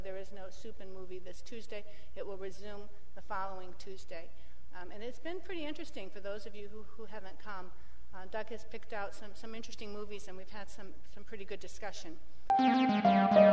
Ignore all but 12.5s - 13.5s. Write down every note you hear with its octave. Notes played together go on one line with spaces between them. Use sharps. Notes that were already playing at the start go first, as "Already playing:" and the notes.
Already playing: G5
C4
A#3
C4
G#3
G3 F5
G#3
G3 D#5